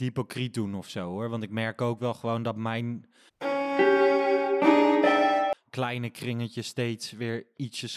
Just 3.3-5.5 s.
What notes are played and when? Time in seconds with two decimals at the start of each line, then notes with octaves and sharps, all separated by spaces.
3.41 C#4
3.79 G4
4.62 D4 D#4 G#4
5.04 D5 E5 G5